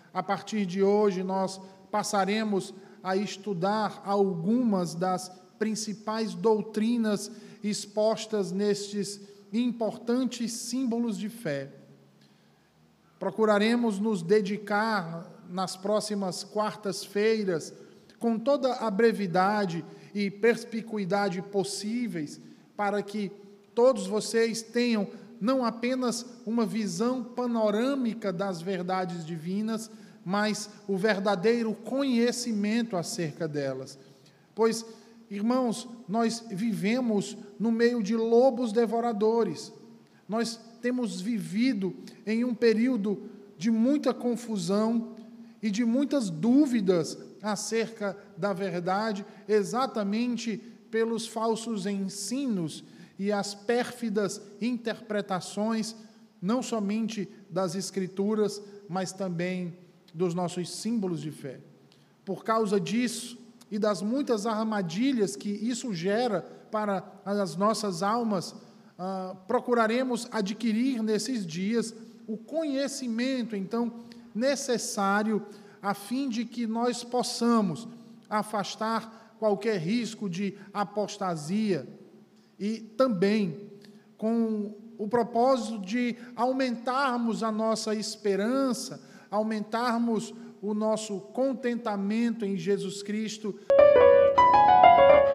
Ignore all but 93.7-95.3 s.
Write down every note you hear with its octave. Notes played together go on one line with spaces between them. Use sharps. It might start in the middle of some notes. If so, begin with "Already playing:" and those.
Already playing: C#5
D5
B4
C#5
B5
G#5
F#5
F5
C#5
D5
C#5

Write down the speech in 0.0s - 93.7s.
a partir de hoje nós passaremos a estudar algumas das principais doutrinas expostas nestes importantes símbolos de fé. Procuraremos nos dedicar nas próximas quartas-feiras, com toda a brevidade e perspicuidade possíveis, para que todos vocês tenham não apenas uma visão panorâmica das verdades divinas, mas o verdadeiro conhecimento acerca delas. Pois, irmãos, nós vivemos no meio de lobos devoradores. Nós temos vivido em um período de muita confusão e de muitas dúvidas acerca da verdade, exatamente pelos falsos ensinos e as pérfidas interpretações, não somente das Escrituras, mas também dos nossos símbolos de fé. Por causa disso e das muitas armadilhas que isso gera para as nossas almas, ah, procuraremos adquirir nesses dias o conhecimento, então, necessário a fim de que nós possamos afastar qualquer risco de apostasia e também com o propósito de aumentarmos a nossa esperança, aumentarmos o nosso contentamento em Jesus Cristo